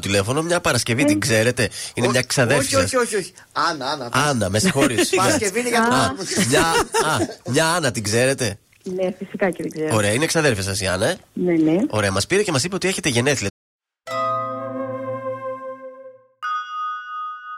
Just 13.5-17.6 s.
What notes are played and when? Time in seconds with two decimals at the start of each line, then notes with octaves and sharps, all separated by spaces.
14.07 A#2 C4 C5 E5 D#6
16.43 D#6 F#6